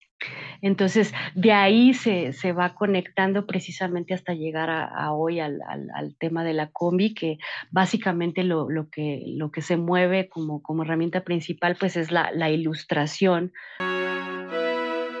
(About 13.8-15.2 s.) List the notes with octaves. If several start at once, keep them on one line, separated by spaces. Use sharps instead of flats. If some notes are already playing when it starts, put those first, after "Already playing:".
Already playing: F#3 C#4 F#4 C#5
B3 E4 B4 E5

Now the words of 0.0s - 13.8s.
Entonces, de ahí se, se, va conectando precisamente hasta llegar a, hoy al, al, al, tema de la combi, que básicamente lo, lo, que, lo que se mueve como, como herramienta principal pues es la, la ilustración,